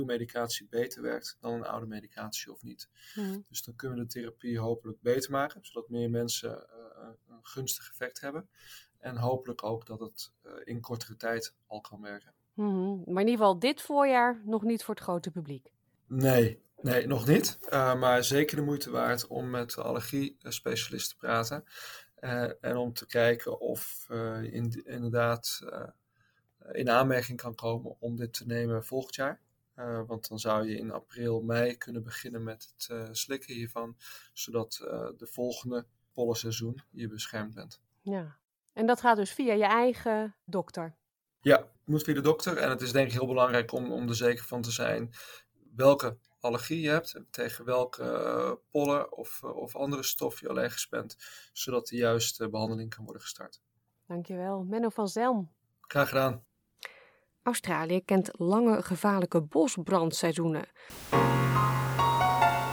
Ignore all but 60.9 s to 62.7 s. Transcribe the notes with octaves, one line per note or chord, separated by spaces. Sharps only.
C2 C3 F3 A#3 C#4 A#5 C#6
C6 D#6
A#5 C#6
F#5 A#5
F5 A5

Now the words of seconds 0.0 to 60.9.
medicatie beter werkt dan een oude medicatie of niet. Mm. Dus dan kunnen we de therapie hopelijk beter maken, zodat meer mensen uh, een gunstig effect hebben. En hopelijk ook dat het uh, in kortere tijd al kan werken. Mm -hmm. Maar in ieder geval dit voorjaar nog niet voor het grote publiek. Nee, nee nog niet. Uh, maar zeker de moeite waard om met de allergie-specialist te praten. Uh, en om te kijken of in, inderdaad in aanmerking kan komen om dit te nemen volgend jaar. want dan zou je in april, mei kunnen beginnen met het slikken hiervan. Zodat de volgende pollenseizoen je beschermd bent. Ja, en dat gaat dus via je eigen dokter? Ja, het moet via de dokter. En het is denk ik heel belangrijk om, om er zeker van te zijn welke allergie je hebt, tegen welke uh, pollen of, uh, of andere stof je allergisch bent, zodat de juiste behandeling kan worden gestart. Dankjewel. Menno van Zelm. Graag gedaan. Australië kent lange gevaarlijke bosbrandseizoenen.